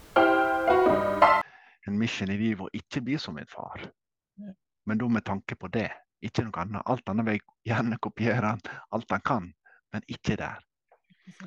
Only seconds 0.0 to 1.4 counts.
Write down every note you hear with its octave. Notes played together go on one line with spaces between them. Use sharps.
E4 G4 C5 G5 F6
F#4 B4 F5
G2 D#4
D#5 F5 A5 C6 E6 B6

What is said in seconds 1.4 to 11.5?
en mission i livet å ikke bli som min far. Men da med tanke på det, ikke noe annet. Alt annet vil jeg gjerne kopiere alt han kan men ikke der.